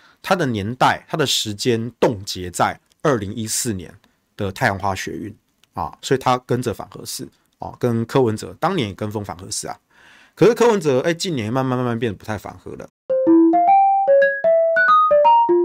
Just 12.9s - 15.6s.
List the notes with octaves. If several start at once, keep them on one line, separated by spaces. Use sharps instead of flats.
C5
E4
F5
G5
C#5
G#6
E5
F#6
D#6
D5
A#5
F4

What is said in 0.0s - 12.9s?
他的年代、他的时间冻结在二零一四年的太阳花学运啊，所以他跟着反核四啊，跟柯文哲当年也跟风反核四啊。可是柯文哲哎，近年慢慢慢慢变得不太反核了。